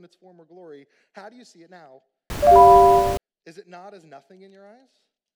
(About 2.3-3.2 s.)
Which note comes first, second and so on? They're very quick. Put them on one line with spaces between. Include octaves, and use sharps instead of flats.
D5 F5 G4 B5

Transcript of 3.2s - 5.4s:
Is it not as nothing in your eyes?